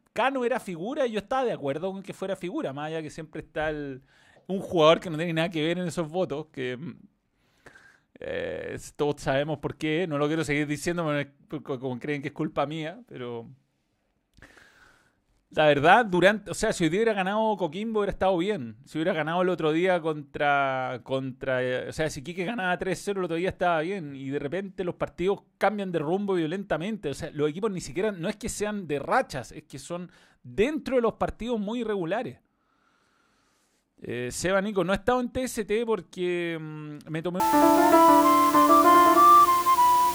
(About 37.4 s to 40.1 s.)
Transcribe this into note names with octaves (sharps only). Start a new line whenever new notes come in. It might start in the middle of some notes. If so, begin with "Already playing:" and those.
Already playing: E4 A5
D4
E4
F4
E4 B5
D4
C6
D4 C6
E4 D6
F4 C6
F4
E4
F4 D6
C6
C6
B5